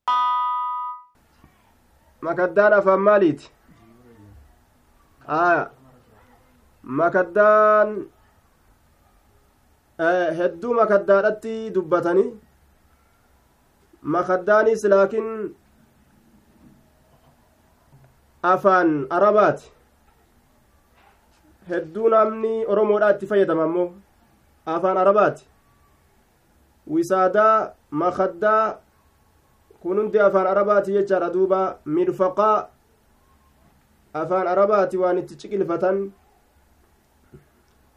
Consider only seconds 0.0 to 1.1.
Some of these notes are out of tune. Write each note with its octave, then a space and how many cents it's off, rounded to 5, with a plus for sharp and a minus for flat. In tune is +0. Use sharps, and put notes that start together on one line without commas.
B5 +0 D#6 +0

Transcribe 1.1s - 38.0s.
makaddaan afaan maaliiti aya makaddaan hedduu makaddaadhatti dubbatanii makaddaanis laakiin afaan arabaati hedduu namni oromoodhaa itti fayyadama ammoo afaan arabaati wisaadaa makaddaa kun hundi afaan arabaati jechaadha duuba mirfaqaa afaan arabaati waan itti ciqilfatan